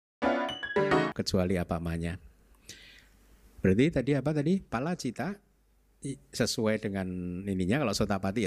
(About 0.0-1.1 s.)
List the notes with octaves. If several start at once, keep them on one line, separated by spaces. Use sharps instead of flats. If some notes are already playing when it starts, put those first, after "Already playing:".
B3 C#4 D4 E4 F4 F#5
F#7
G#6
D3 G3
C#3 E3 A3 D#4 F#4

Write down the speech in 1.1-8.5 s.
kecuali apa namanya? Berarti tadi apa tadi? Pala cita sesuai dengan ininya kalau sotapati